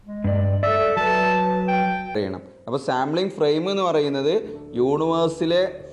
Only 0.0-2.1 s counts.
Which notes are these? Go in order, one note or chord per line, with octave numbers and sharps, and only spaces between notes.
G#3
G2 D5
A4 D5 E5
F#3 B4 A5
G5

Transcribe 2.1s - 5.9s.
ചെയ്യണം. അപ്പോൾ സാമ്പിളിംഗ് ഫ്രെയിം എന്ന് പറയുന്നത് യൂണിവേഴ്സിലെ